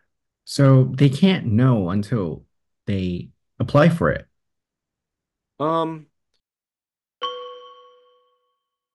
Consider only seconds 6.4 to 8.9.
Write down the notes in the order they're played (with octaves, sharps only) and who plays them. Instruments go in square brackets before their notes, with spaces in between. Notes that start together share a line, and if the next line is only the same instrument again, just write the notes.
[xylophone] B4 C#6 G7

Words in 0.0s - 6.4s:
so they can't know until they apply for it. Um,